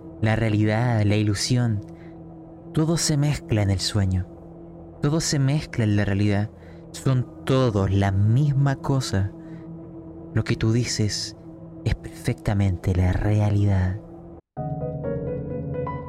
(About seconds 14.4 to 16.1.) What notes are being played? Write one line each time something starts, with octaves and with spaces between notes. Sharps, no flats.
F1 D#2 C#3 D#5 F#5
B4 D#5
F1 D#2 C#3 A#4 C#5
B4
F1 D#2 C#3 B4
B4
B5